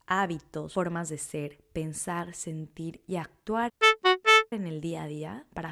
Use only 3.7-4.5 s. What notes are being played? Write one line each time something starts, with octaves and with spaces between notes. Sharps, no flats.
A4
F#4
A4